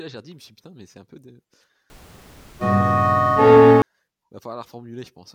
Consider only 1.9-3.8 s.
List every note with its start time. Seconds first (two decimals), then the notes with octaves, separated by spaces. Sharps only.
2.61 G2 A#2 C#3 F#4 D#5
3.38 A#2 B3 C#4 A4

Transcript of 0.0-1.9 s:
Là, j'ai dit, je me suis putain, mais c'est un peu de.